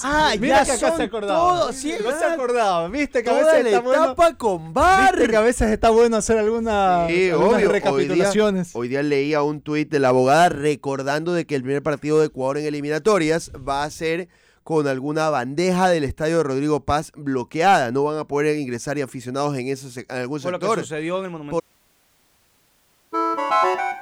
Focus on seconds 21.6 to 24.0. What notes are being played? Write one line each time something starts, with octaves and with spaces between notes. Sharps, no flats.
E4 A4
D4 C#5 B5
E5 F#5 G#5 C6 E6
F#4 C#5 A5 B5
F#5 G5